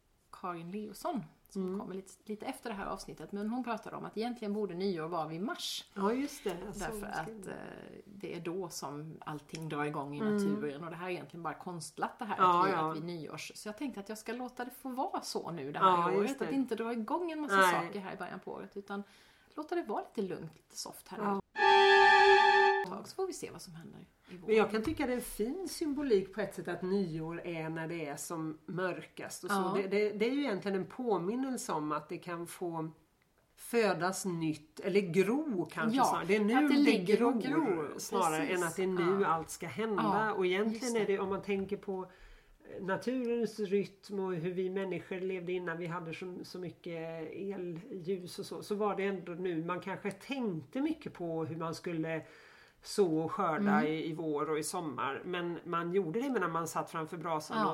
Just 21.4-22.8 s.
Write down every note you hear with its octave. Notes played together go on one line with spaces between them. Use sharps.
G4 G#5 A5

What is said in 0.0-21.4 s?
Karin Leosson som kommer lite, lite efter det här avsnittet. Men hon pratade om att egentligen borde nyår vara vid mars. Ja, just det. Därför att eh, det är då som allting drar igång i naturen och det här är egentligen bara konstlat det här Mm. Ja, att, vi, ja. att vi nyårs. Så jag tänkte att jag ska låta det få vara så nu det här Ja, året. det. Att inte dra igång en massa Nej. saker här i början på året utan låta det vara lite lugnt, lite soft här Ja.